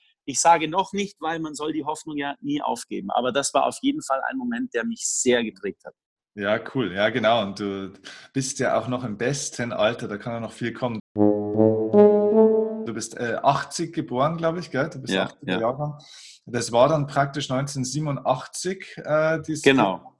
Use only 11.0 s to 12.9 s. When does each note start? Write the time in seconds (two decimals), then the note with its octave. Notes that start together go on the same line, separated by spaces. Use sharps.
11.17 G#2
11.55 A2
11.94 G#3
12.32 A3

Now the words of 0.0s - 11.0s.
ich sage noch nicht, weil man soll die Hoffnung ja nie aufgeben. Aber das war auf jeden Fall ein Moment, der mich sehr geprägt hat. Ja, cool. Ja, genau. Und du bist ja auch noch im besten Alter, da kann ja noch viel kommen.